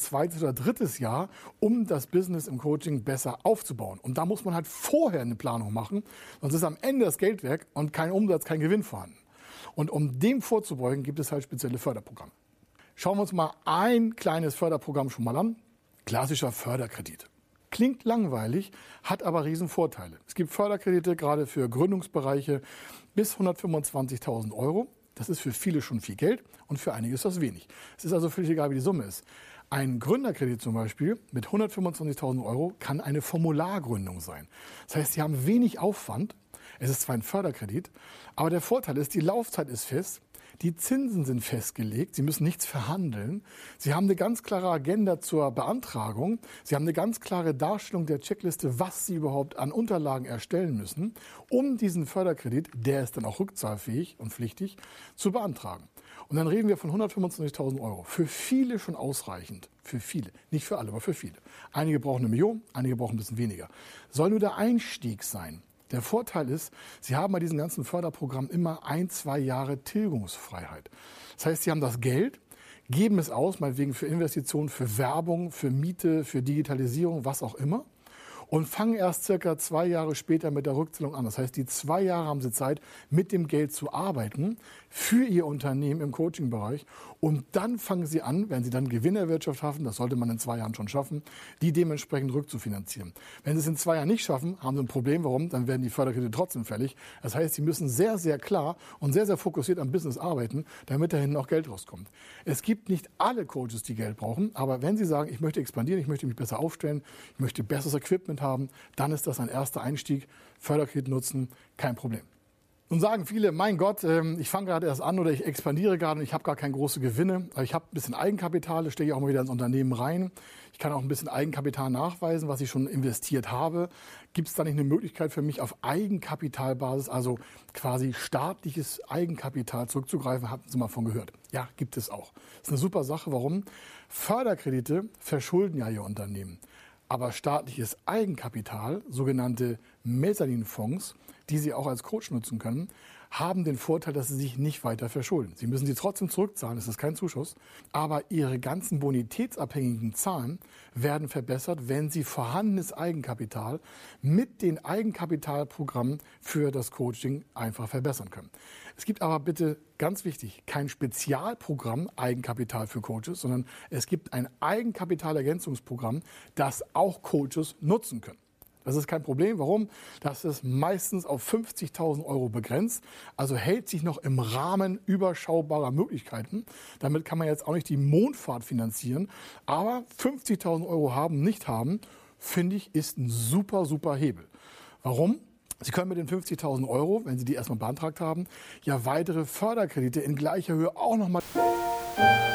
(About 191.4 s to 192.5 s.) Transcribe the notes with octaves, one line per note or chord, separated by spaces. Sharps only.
F4 A#4
A#2 G#3 G5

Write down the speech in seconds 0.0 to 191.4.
zweites oder drittes Jahr, um das Business im Coaching besser aufzubauen. Und da muss man halt vorher eine Planung machen, sonst ist am Ende das Geld weg und kein Umsatz, kein Gewinn vorhanden. Und um dem vorzubeugen, gibt es halt spezielle Förderprogramme. Schauen wir uns mal ein kleines Förderprogramm schon mal an. Klassischer Förderkredit. Klingt langweilig, hat aber Riesenvorteile. Es gibt Förderkredite gerade für Gründungsbereiche bis 125.000 Euro. Das ist für viele schon viel Geld und für einige ist das wenig. Es ist also völlig egal, wie die Summe ist. Ein Gründerkredit zum Beispiel mit 125.000 Euro kann eine Formulargründung sein. Das heißt, Sie haben wenig Aufwand. Es ist zwar ein Förderkredit, aber der Vorteil ist, die Laufzeit ist fest. Die Zinsen sind festgelegt. Sie müssen nichts verhandeln. Sie haben eine ganz klare Agenda zur Beantragung. Sie haben eine ganz klare Darstellung der Checkliste, was Sie überhaupt an Unterlagen erstellen müssen, um diesen Förderkredit, der ist dann auch rückzahlfähig und pflichtig, zu beantragen. Und dann reden wir von 125.000 Euro. Für viele schon ausreichend. Für viele. Nicht für alle, aber für viele. Einige brauchen eine Million, einige brauchen ein bisschen weniger. Soll nur der Einstieg sein. Der Vorteil ist, Sie haben bei diesen ganzen Förderprogrammen immer ein, zwei Jahre Tilgungsfreiheit. Das heißt, Sie haben das Geld, geben es aus, meinetwegen für Investitionen, für Werbung, für Miete, für Digitalisierung, was auch immer und fangen erst circa zwei Jahre später mit der Rückzahlung an. Das heißt, die zwei Jahre haben sie Zeit, mit dem Geld zu arbeiten für ihr Unternehmen im Coaching-Bereich und dann fangen sie an, wenn sie dann Gewinnerwirtschaft haben, das sollte man in zwei Jahren schon schaffen, die dementsprechend rückzufinanzieren. Wenn sie es in zwei Jahren nicht schaffen, haben sie ein Problem. Warum? Dann werden die Förderkredite trotzdem fällig. Das heißt, sie müssen sehr, sehr klar und sehr, sehr fokussiert am Business arbeiten, damit dahin auch Geld rauskommt. Es gibt nicht alle Coaches, die Geld brauchen, aber wenn sie sagen, ich möchte expandieren, ich möchte mich besser aufstellen, ich möchte besseres Equipment haben, dann ist das ein erster Einstieg. Förderkredit nutzen, kein Problem. Nun sagen viele, mein Gott, ähm, ich fange gerade erst an oder ich expandiere gerade und ich habe gar keine große Gewinne. Aber ich habe ein bisschen Eigenkapital, das stecke ich auch mal wieder ins Unternehmen rein. Ich kann auch ein bisschen Eigenkapital nachweisen, was ich schon investiert habe. Gibt es da nicht eine Möglichkeit für mich auf Eigenkapitalbasis, also quasi staatliches Eigenkapital zurückzugreifen? Hatten Sie mal von gehört? Ja, gibt es auch. Das ist eine super Sache. Warum? Förderkredite verschulden ja Ihr Unternehmen. Aber staatliches Eigenkapital, sogenannte Mezzaninfonds, die Sie auch als Coach nutzen können, haben den Vorteil, dass Sie sich nicht weiter verschulden. Sie müssen sie trotzdem zurückzahlen, es ist kein Zuschuss, aber Ihre ganzen bonitätsabhängigen Zahlen werden verbessert, wenn Sie vorhandenes Eigenkapital mit den Eigenkapitalprogrammen für das Coaching einfach verbessern können. Es gibt aber bitte ganz wichtig, kein Spezialprogramm Eigenkapital für Coaches, sondern es gibt ein Eigenkapitalergänzungsprogramm, das auch Coaches nutzen können. Das ist kein Problem. Warum? Das ist meistens auf 50.000 Euro begrenzt. Also hält sich noch im Rahmen überschaubarer Möglichkeiten. Damit kann man jetzt auch nicht die Mondfahrt finanzieren. Aber 50.000 Euro haben, nicht haben, finde ich, ist ein super, super Hebel. Warum? Sie können mit den 50.000 Euro, wenn Sie die erstmal beantragt haben, ja weitere Förderkredite in gleicher Höhe auch nochmal